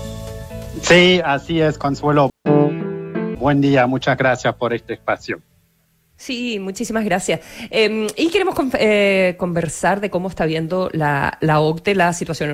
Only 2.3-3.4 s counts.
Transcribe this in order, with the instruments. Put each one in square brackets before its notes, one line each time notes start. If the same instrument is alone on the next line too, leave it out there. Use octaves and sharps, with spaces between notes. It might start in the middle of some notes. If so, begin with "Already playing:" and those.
[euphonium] D3 [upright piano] E3 G3
[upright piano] E3 G3
F3 A3